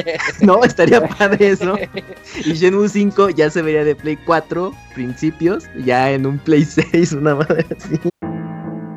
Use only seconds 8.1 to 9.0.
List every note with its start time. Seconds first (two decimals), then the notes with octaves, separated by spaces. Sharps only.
8.22 A1 G#2 E3 A3
8.63 A1 G#2 E3 A3